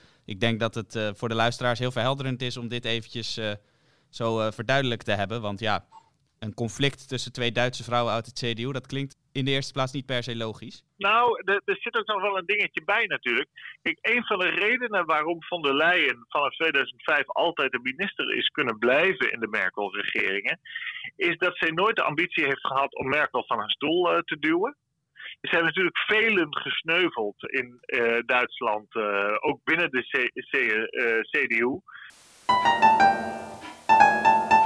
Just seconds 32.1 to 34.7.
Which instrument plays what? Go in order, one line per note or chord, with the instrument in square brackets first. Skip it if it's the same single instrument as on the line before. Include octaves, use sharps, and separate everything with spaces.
[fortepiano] B5
A#5
A5
G5
A5
G#5
A5
A5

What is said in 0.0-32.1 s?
ik denk dat het voor de luisteraars heel verhelderend is om dit eventjes zo verduidelijkt te hebben. Want ja, een conflict tussen twee Duitse vrouwen uit het CDU, dat klinkt in de eerste plaats niet per se logisch. Nou, er, zit ook nog wel een dingetje bij natuurlijk. Kijk, een van de redenen waarom von der Leyen vanaf 2005 altijd de minister is kunnen blijven in de Merkel-regeringen, is dat zij nooit de ambitie heeft gehad om Merkel van haar stoel uh, te duwen. Er zijn natuurlijk velen gesneuveld in uh, Duitsland, uh, ook binnen de C CDU,